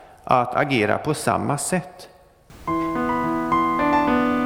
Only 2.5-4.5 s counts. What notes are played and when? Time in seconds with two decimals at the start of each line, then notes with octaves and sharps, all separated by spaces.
2.67 E3 C6
2.95 B3
3.09 B5
3.23 E3
3.51 E3 C6
3.79 D4
3.93 A5
4.07 B3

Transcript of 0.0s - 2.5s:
att agera på samma sätt.